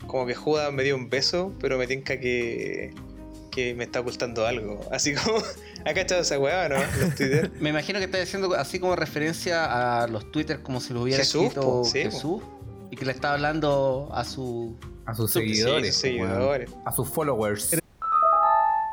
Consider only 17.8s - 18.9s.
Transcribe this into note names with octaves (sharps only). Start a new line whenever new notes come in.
E6
D#6
E5
G#5
A5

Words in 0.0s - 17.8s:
Como que Judas me dio un beso, pero me tinca que, que me está ocultando algo. Así como, ¿ha cachado esa weá no? Los Twitter. Me imagino que está diciendo así como referencia a los Twitter como si lo hubiera Jesús, escrito po, sí, po. Y que le está hablando a su... A sus Sí, seguidores. sí, pues, seguidores. A sus followers.